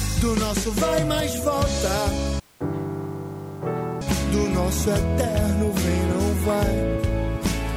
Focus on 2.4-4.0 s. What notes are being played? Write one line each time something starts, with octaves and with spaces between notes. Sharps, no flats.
G1 G2 E3 G3
E2 B2 G3 E4 A4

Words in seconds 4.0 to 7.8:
do nosso eterno vem não vai.